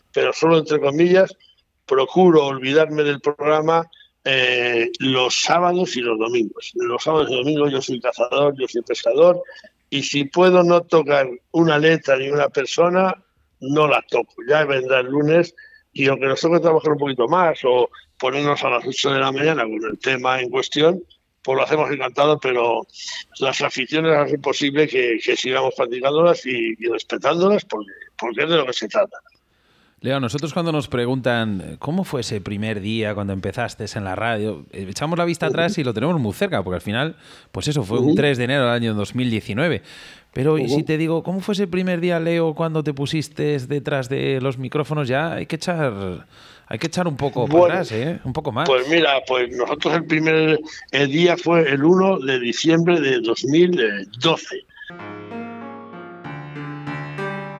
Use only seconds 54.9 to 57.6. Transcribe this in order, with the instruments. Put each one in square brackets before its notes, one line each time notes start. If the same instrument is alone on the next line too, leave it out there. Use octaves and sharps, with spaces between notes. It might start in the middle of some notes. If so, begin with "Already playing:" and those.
Already playing: [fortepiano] F3
G#2
A#3
C#4
F3
D2
D3
D2
G3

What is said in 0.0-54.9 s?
pero solo entre comillas, procuro olvidarme del programa eh, los sábados y los domingos. Los sábados y domingos yo soy cazador, yo soy pescador, y si puedo no tocar una letra ni una persona, no la toco. Ya vendrá el lunes y aunque nos toque trabajar un poquito más o ponernos a las 8 de la mañana con el tema en cuestión, pues lo hacemos encantado, pero las aficiones hacen posible que, sigamos practicándolas y, respetándolas porque, porque es de lo que se trata. Leo, nosotros cuando nos preguntan cómo fue ese primer día cuando empezaste en la radio, eh, echamos la vista atrás y lo tenemos muy cerca, porque al final, pues eso, fue un 3 de enero del año 2019. Pero si te digo, ¿cómo fue ese primer día, Leo, cuando te pusiste detrás de los micrófonos? Ya hay que echar hay que echar un poco atrás, ¿eh? Un poco más. Pues mira, pues nosotros el primer día fue el 1 de diciembre de 2012.